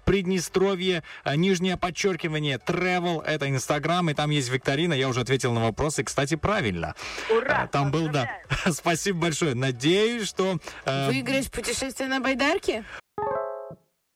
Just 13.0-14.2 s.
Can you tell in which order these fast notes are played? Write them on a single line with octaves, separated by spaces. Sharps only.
G#4 A5 C#5 C5 E5